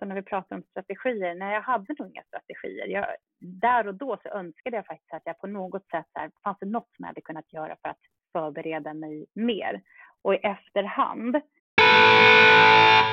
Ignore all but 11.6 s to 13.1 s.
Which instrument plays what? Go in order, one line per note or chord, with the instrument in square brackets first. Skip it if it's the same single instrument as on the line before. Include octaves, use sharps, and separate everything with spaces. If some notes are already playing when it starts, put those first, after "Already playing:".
[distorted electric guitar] A4 B4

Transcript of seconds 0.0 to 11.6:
Så när vi pratar om strategier, nej jag hade nog inga strategier. Jag, där och då så önskade jag faktiskt att jag på något sätt, här, fanns det något som jag hade kunnat göra för att förbereda mig mer. Och i efterhand